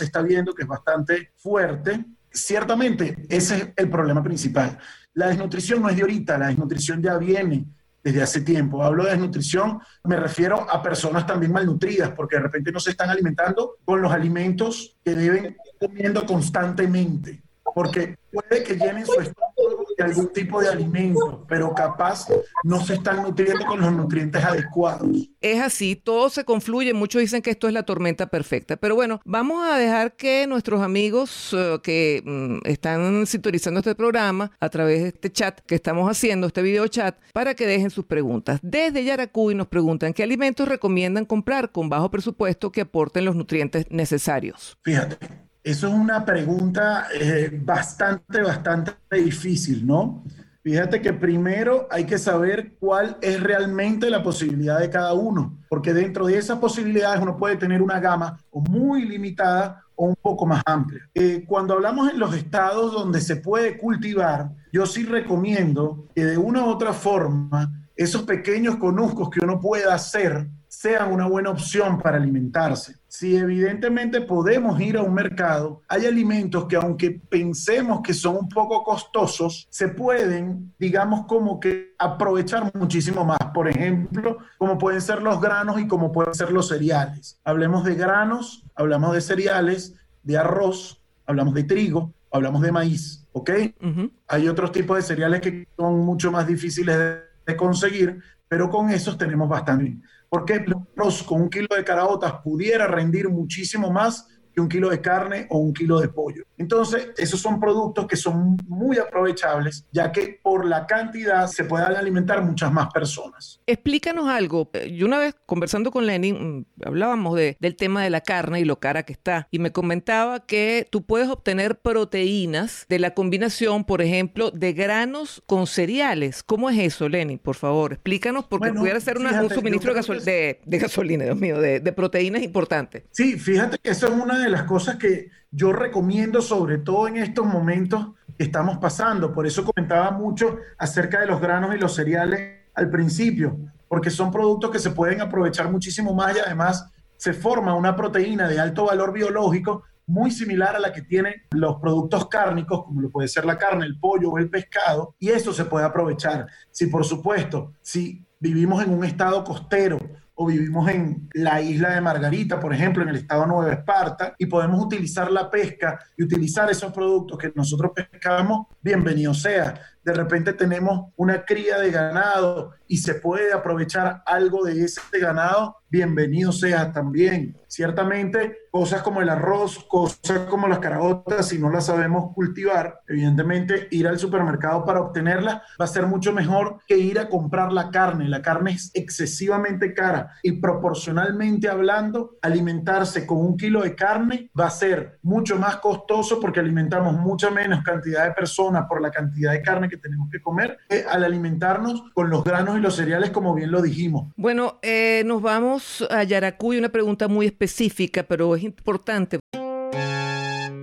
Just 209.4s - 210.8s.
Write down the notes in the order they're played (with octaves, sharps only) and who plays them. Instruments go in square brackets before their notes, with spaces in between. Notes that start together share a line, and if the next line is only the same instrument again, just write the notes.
[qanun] C4
[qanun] C#3 [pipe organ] G#5 A5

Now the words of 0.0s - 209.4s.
está viendo que es bastante fuerte, ciertamente ese es el problema principal. La desnutrición no es de ahorita, la desnutrición ya viene desde hace tiempo. Hablo de desnutrición, me refiero a personas también malnutridas, porque de repente no se están alimentando con los alimentos que deben comiendo constantemente porque puede que llenen su estómago de algún tipo de alimento, pero capaz no se están nutriendo con los nutrientes adecuados. Es así, todo se confluye, muchos dicen que esto es la tormenta perfecta, pero bueno, vamos a dejar que nuestros amigos uh, que um, están sintonizando este programa a través de este chat que estamos haciendo, este video chat, para que dejen sus preguntas. Desde Yaracuy nos preguntan qué alimentos recomiendan comprar con bajo presupuesto que aporten los nutrientes necesarios. Fíjate, eso es una pregunta eh, bastante, bastante difícil, ¿no? Fíjate que primero hay que saber cuál es realmente la posibilidad de cada uno, porque dentro de esas posibilidades uno puede tener una gama o muy limitada o un poco más amplia. Eh, cuando hablamos en los estados donde se puede cultivar, yo sí recomiendo que de una u otra forma esos pequeños conuscos que uno pueda hacer sean una buena opción para alimentarse. Si evidentemente podemos ir a un mercado, hay alimentos que aunque pensemos que son un poco costosos, se pueden, digamos, como que aprovechar muchísimo más. Por ejemplo, como pueden ser los granos y como pueden ser los cereales. Hablemos de granos, hablamos de cereales, de arroz, hablamos de trigo, hablamos de maíz, ¿ok? Uh -huh. Hay otros tipos de cereales que son mucho más difíciles de, de conseguir, pero con esos tenemos bastante. Porque con un kilo de caraotas pudiera rendir muchísimo más que un kilo de carne o un kilo de pollo. Entonces, esos son productos que son muy aprovechables, ya que por la cantidad se pueden alimentar muchas más personas. Explícanos algo. Yo una vez conversando con Lenin, hablábamos de, del tema de la carne y lo cara que está, y me comentaba que tú puedes obtener proteínas de la combinación, por ejemplo, de granos con cereales. ¿Cómo es eso, Lenin? Por favor, explícanos, porque bueno, pudiera ser una, fíjate, un suministro de, gasol de, de, gasolina, Dios mío, de, de proteínas importante. Sí, fíjate que esa es una de las cosas que yo recomiendo, sobre todo en estos momentos que estamos pasando. Por eso comentaba mucho acerca de los granos y los cereales al principio, porque son productos que se pueden aprovechar muchísimo más y además se forma una proteína de alto valor biológico muy similar a la que tienen los productos cárnicos, como lo puede ser la carne, el pollo o el pescado, y eso se puede aprovechar. Si por supuesto, si vivimos en un estado costero o vivimos en la isla de Margarita, por ejemplo, en el estado Nueva Esparta, y podemos utilizar la pesca y utilizar esos productos que nosotros pescamos, bienvenido sea. De repente tenemos una cría de ganado y se puede aprovechar algo de ese ganado, bienvenido sea también. Ciertamente, cosas como el arroz, cosas como las caraotas, si no las sabemos cultivar, evidentemente ir al supermercado para obtenerla va a ser mucho mejor que ir a comprar la carne. La carne es excesivamente cara y proporcionalmente hablando, alimentarse con un kilo de carne va a ser mucho más costoso porque alimentamos mucha menos cantidad de personas por la cantidad de carne que tenemos que comer que al alimentarnos con los granos y los cereales, como bien lo dijimos. Bueno, eh, nos vamos a Yaracuy, una pregunta muy específica, pero es importante,